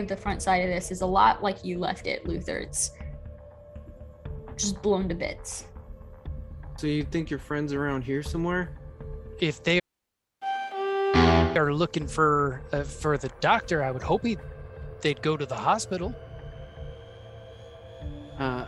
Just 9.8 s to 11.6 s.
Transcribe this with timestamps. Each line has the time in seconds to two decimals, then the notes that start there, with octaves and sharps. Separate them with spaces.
10.43 G5
10.75 G4
11.15 E2